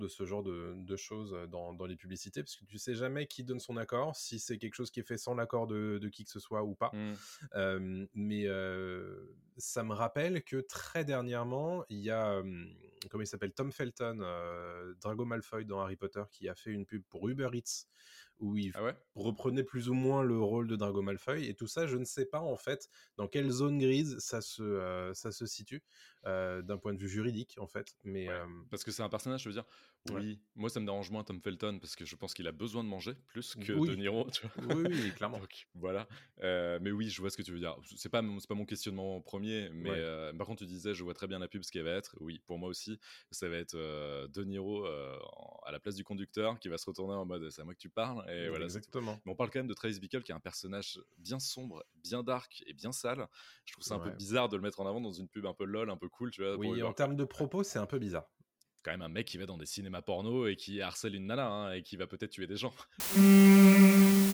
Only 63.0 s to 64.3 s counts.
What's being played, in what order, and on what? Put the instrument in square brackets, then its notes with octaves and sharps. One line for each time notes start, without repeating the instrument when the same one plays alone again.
[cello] G3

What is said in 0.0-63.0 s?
de ce genre de, de choses dans, dans les publicités, parce que tu sais jamais qui donne son accord, si c'est quelque chose qui est fait sans l'accord de, de qui que ce soit ou pas. Mm. Mais ça me rappelle que très dernièrement, il y a, comment il s'appelle, Tom Felton, Drago Malfoy dans Harry Potter, qui a fait une pub pour Uber Eats, où il Ah ouais? reprenait plus ou moins le rôle de Drago Malfoy. Et tout ça, je ne sais pas en fait dans quelle zone grise ça se, euh, ça se situe euh, d'un point de vue juridique en fait. Mais Ouais. euh, Parce que c'est un personnage, je veux dire, Ouais. oui, moi ça me dérange moins Tom Felton parce que je pense qu'il a besoin de manger plus que Oui. De Niro, tu vois? oui, oui, clairement. Donc voilà. Mais oui, je vois ce que tu veux dire. C'est pas, mon- pas mon questionnement premier, mais par contre, tu disais, je vois très bien la pub ce qu'elle va être. Oui, pour moi aussi, ça va être De Niro à la place du conducteur qui va se retourner en mode c'est à moi que tu parles. Et voilà. Exactement. Mais on parle quand même de Travis Bickle qui est un personnage bien sombre, bien dark et bien sale. Je trouve ça un peu bizarre de le mettre en avant dans une pub un peu lol, un peu cool, tu vois. pour Oui, en termes de propos, c'est un peu bizarre. quand même un mec qui va dans des cinémas porno et qui harcèle une nana hein, et qui va peut-être tuer des gens.